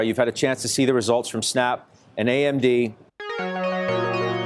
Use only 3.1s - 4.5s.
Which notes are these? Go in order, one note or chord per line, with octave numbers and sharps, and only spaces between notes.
G#4
A#4
F#3 C#5
F#3
D#5
F#3
A#2 C#5
A#2
D#5
A#2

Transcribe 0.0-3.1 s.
You've had a chance to see the results from Snap. and AMD.